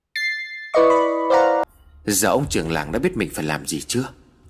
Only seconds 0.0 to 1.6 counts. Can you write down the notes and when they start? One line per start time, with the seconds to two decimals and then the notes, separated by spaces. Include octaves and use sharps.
0.15 A6 C7
0.74 E4 B4 D5 D#5 C#6
0.90 B5
1.30 C5 D5 F5 F#5 A#5